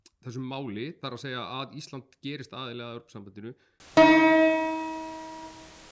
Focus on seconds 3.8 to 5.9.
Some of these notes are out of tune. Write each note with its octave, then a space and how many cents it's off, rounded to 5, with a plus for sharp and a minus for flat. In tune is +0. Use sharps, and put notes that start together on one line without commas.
D#4 +45